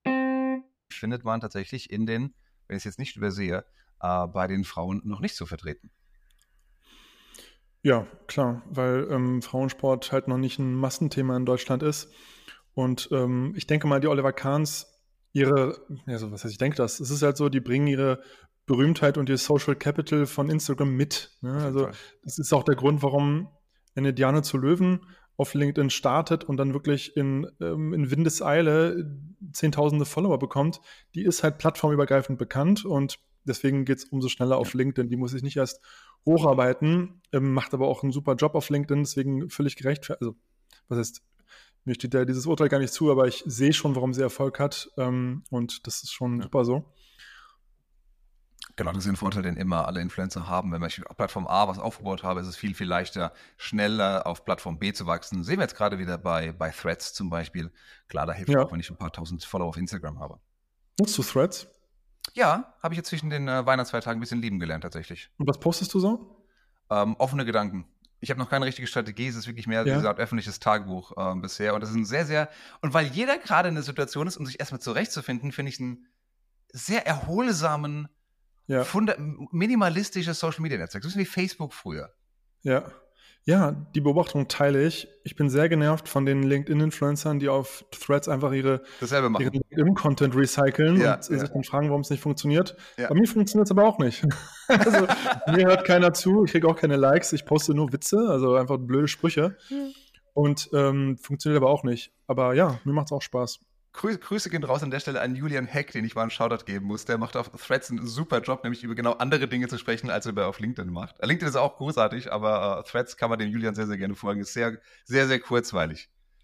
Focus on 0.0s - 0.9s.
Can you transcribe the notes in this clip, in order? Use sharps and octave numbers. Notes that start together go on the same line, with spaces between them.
C4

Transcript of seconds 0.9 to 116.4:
findet man tatsächlich in den, wenn ich es jetzt nicht übersehe, äh, bei den Frauen noch nicht so vertreten. Ja, klar, weil ähm, Frauensport halt noch nicht ein Massenthema in Deutschland ist. Und ähm, ich denke mal, die Oliver Kahns, ihre, also was heißt, ich denke das, es ist halt so, die bringen ihre Berühmtheit und ihr Social Capital von Instagram mit. Ne? Also das ist auch der Grund, warum eine Diane zu Löwen auf LinkedIn startet und dann wirklich in, ähm, in Windeseile zehntausende Follower bekommt. Die ist halt plattformübergreifend bekannt und deswegen geht's umso schneller auf LinkedIn. Die muss sich nicht erst hocharbeiten, ähm, macht aber auch einen super Job auf LinkedIn, deswegen völlig gerecht. Also, was heißt, mir steht ja dieses Urteil gar nicht zu, aber ich sehe schon, warum sie Erfolg hat ähm, und das ist schon ja. super so. Genau, das ist ein Vorteil, den immer alle Influencer haben. Wenn ich auf Plattform A was aufgebaut habe, ist es viel, viel leichter, schneller auf Plattform B zu wachsen. Sehen wir jetzt gerade wieder bei, bei Threads zum Beispiel. Klar, da hilft ja. auch, wenn ich ein paar tausend Follower auf Instagram habe. Nutzt du Threads? Ja, habe ich jetzt zwischen den äh, Weihnachtsfeiertagen ein bisschen lieben gelernt tatsächlich. Und was postest du so? Ähm, offene Gedanken. Ich habe noch keine richtige Strategie, es ist wirklich mehr, ja. wie gesagt, öffentliches Tagebuch äh, bisher. Und das ist ein sehr, sehr, und weil jeder gerade in der Situation ist, um sich erstmal zurechtzufinden, finde ich einen sehr erholsamen ja. minimalistisches Social Media Netzwerk, so wie Facebook früher. Ja. Ja, die Beobachtung teile ich. Ich bin sehr genervt von den LinkedIn-Influencern, die auf Threads einfach ihre, ihren LinkedIn-Content recyceln ja, und ja. sich dann fragen, warum es nicht funktioniert. Ja. Bei mir funktioniert es aber auch nicht. also mir hört keiner zu, ich kriege auch keine Likes, ich poste nur Witze, also einfach blöde Sprüche. Mhm. Und ähm, funktioniert aber auch nicht. Aber ja, mir macht es auch Spaß. Grüße, gehen raus an der Stelle an Julian Heck, den ich mal einen Shoutout geben muss. Der macht auf Threads einen super Job, nämlich über genau andere Dinge zu sprechen, als er auf LinkedIn macht. Äh, LinkedIn ist auch großartig, aber uh, Threads kann man dem Julian sehr, sehr gerne folgen. Ist sehr, sehr, sehr kurzweilig.